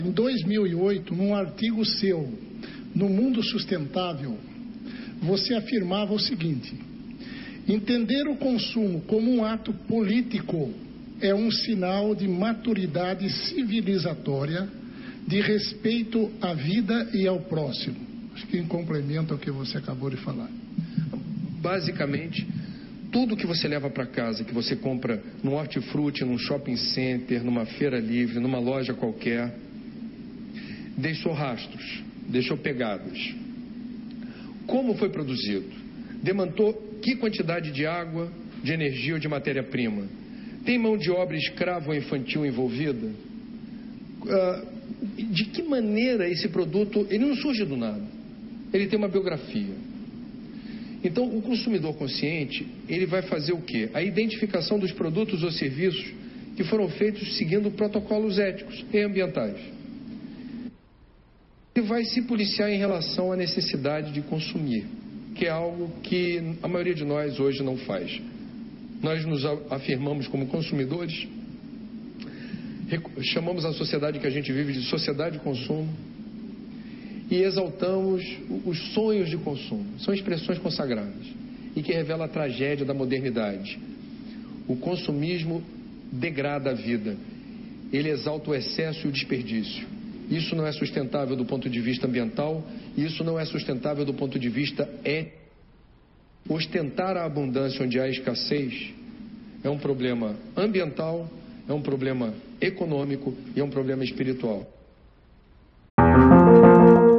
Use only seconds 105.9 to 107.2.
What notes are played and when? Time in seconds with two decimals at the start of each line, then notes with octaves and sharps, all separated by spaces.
105.98 E2
106.14 C3
106.31 F3
106.47 A#3
106.63 F3
106.80 A#3
106.96 A#3